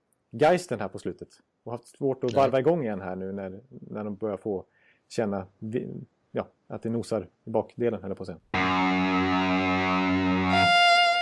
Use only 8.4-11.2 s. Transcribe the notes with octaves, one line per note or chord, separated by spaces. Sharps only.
F#2
F5